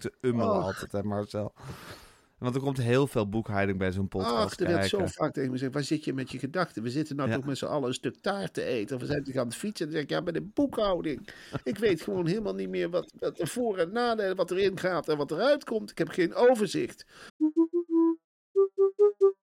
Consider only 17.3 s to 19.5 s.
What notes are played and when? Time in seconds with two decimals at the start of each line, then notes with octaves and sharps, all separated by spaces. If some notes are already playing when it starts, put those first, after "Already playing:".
17.40 D#4
17.57 E4
17.73 F4
17.90 E4
18.56 G4
18.78 G4
18.99 G#4
19.21 G4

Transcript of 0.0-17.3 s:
te ummelen altijd, hè Marcel? Want er komt heel veel boekhouding bij zo'n podcast Ach, er werd zo vaak tegen me gezegd, waar zit je met je gedachten? We zitten nou Ja. toch met z'n allen een stuk taart te eten. Of we zijn toch aan het fietsen. En dan zeg ik, ja, bij de boekhouding. Ik weet gewoon helemaal niet meer wat, wat er voor en nadelen, wat erin gaat en wat eruit komt. Ik heb geen overzicht.